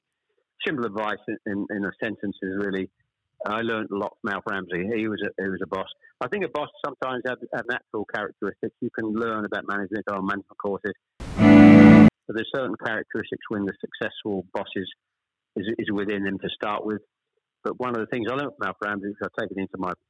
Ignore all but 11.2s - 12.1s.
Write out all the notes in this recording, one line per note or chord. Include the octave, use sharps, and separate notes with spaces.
A2 E3 G3 B3 D4